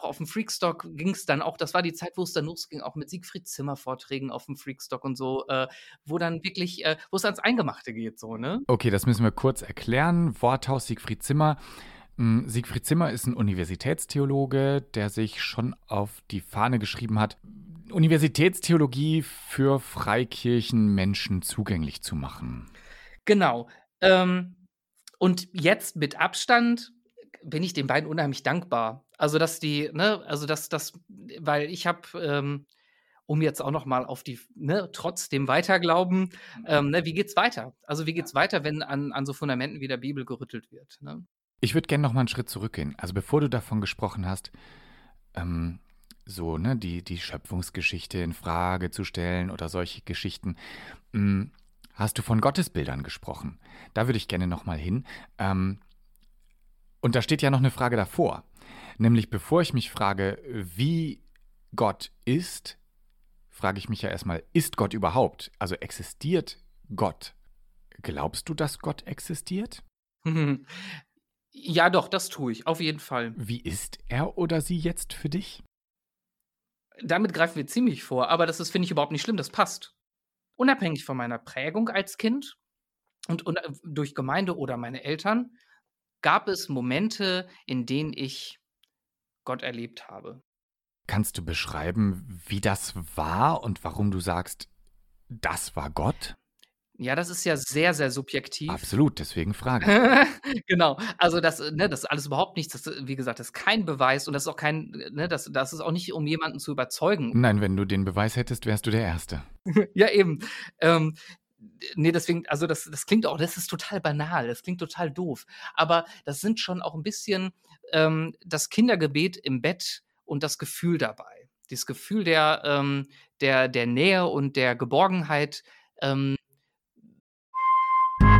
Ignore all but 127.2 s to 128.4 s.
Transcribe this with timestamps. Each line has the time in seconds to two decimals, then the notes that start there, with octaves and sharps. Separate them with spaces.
127.54 C6
128.21 G#1 C6 C#6 G#6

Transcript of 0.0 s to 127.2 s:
auf dem Freakstock ging es dann auch, das war die Zeit, wo es dann losging, auch mit Siegfried Zimmer Vorträgen auf dem Freakstock und so, äh, wo dann wirklich, äh, wo es ans Eingemachte geht, so, ne? Okay, das müssen wir kurz erklären. Worthaus Siegfried Zimmer. Hm, Siegfried Zimmer ist ein Universitätstheologe, der sich schon auf die Fahne geschrieben hat, Universitätstheologie für Freikirchenmenschen zugänglich zu machen. Genau. Ähm, und jetzt mit Abstand bin ich den beiden unheimlich dankbar. Also, dass die, ne, also dass das, weil ich habe, ähm, um jetzt auch noch mal auf die, ne, trotzdem Weiterglauben, ähm, ne, wie geht's weiter? Also, wie geht's weiter, wenn an, an so Fundamenten wie der Bibel gerüttelt wird? Ne? Ich würde gerne noch mal einen Schritt zurückgehen. Also bevor du davon gesprochen hast, ähm, so ne, die, die Schöpfungsgeschichte in Frage zu stellen oder solche Geschichten, mh, hast du von Gottesbildern gesprochen. Da würde ich gerne noch mal hin. Ähm, und da steht ja noch eine Frage davor. Nämlich bevor ich mich frage, wie Gott ist, frage ich mich ja erstmal, ist Gott überhaupt? Also existiert Gott? Glaubst du, dass Gott existiert? Ja, doch, das tue ich, auf jeden Fall. Wie ist er oder sie jetzt für dich? Damit greifen wir ziemlich vor, aber das ist, finde ich, überhaupt nicht schlimm, das passt. Unabhängig von meiner Prägung als Kind und, durch Gemeinde oder meine Eltern gab es Momente, in denen ich Gott erlebt habe. Kannst du beschreiben, wie das war und warum du sagst, das war Gott? Ja, das ist ja sehr, sehr subjektiv. Absolut, deswegen frage ich. genau. Also das, ne, das ist alles überhaupt nichts. Das, wie gesagt, das ist kein Beweis und das ist auch kein, ne, das, das ist auch nicht, um jemanden zu überzeugen. Nein, wenn du den Beweis hättest, wärst du der Erste. ja, eben. Ähm, nee, deswegen, also das, das klingt auch, das ist total banal, das klingt total doof. Aber das sind schon auch ein bisschen ähm, das Kindergebet im Bett und das Gefühl dabei. Dieses Gefühl der, ähm, der, der Nähe und der Geborgenheit. Ähm,